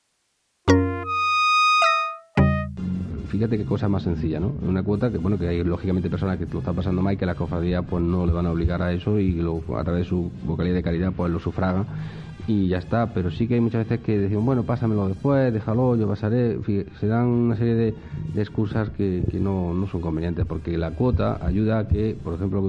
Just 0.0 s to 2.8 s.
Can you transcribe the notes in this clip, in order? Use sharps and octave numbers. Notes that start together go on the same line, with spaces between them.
F#2 C#4 F4 A#4
D#6
E5 E6 A#6
E2 C#3 G3 D#5